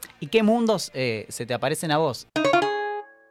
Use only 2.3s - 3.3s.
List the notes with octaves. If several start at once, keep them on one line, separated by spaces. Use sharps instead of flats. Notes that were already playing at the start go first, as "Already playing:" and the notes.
D#4
C#5
F4
G#4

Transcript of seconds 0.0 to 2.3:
¿Y qué mundos eh, se te aparecen a vos?